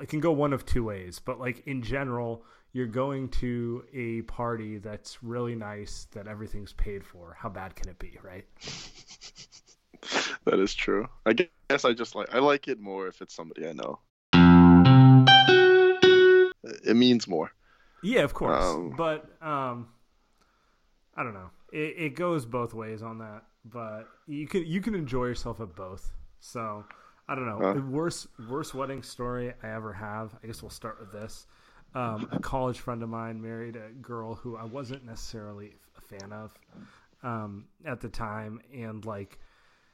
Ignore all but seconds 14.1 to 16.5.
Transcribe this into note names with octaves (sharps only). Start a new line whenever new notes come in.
F2
C3
G5
F#4
F#4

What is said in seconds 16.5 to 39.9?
It means more. Yeah, of course. Um, but um, I don't know. It, it goes both ways on that, but you can you can enjoy yourself at both. So I don't know. Huh. The worst worst wedding story I ever have. I guess we'll start with this. Um, a college friend of mine married a girl who I wasn't necessarily a fan of um, at the time, and like